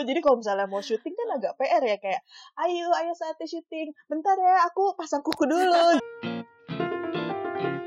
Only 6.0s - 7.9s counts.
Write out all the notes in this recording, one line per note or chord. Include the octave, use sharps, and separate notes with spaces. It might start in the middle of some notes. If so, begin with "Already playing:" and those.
Already playing: A#4
A#2 F3 A#3 C#4
E2 C#3 F3 A3
F4
F4
E4
E3 A#3 D4 F4
G4
F4
G4
C#3 F3 F4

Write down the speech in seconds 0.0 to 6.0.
Jadi kalau misalnya mau syuting kan agak PR ya kayak ayo ayo saatnya syuting. Bentar ya aku pasang kuku dulu.